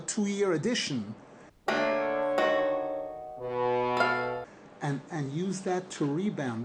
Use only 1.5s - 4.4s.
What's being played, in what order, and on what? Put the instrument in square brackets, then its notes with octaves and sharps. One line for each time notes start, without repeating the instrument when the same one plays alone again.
[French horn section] D3 C#5 [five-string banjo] A3 A#3 D4
[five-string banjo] D#3 F#4
[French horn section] B2
[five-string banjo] A4 F5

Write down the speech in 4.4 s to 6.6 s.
and, and use that to rebound.